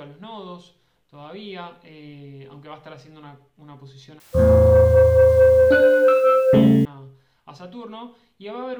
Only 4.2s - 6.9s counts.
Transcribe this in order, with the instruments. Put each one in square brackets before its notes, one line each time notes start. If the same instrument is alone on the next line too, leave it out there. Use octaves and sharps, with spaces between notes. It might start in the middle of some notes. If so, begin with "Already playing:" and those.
[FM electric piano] E2 A2 [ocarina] C5
[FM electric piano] D4 F#6
E6
C#3 G3 A3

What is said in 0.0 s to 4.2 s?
a los nodos todavía, eh, aunque va a estar haciendo una, posición